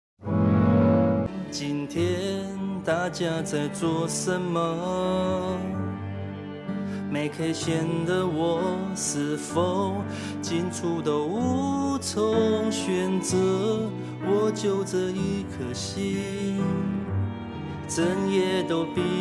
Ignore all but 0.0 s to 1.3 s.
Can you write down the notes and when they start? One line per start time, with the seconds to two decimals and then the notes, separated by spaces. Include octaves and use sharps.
0.23 G2 A#2 E3 G#3 A#3 C#4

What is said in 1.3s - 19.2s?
今天大家在做什么？没 K 线的我，是否进出都无从选择？我就这一颗心，整夜都闭